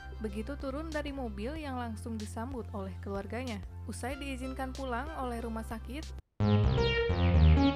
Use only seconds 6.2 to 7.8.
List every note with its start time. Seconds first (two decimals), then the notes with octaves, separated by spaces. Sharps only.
6.40 G#2
6.64 C2
6.78 A#4
7.09 F2
7.34 D#2
7.57 C#4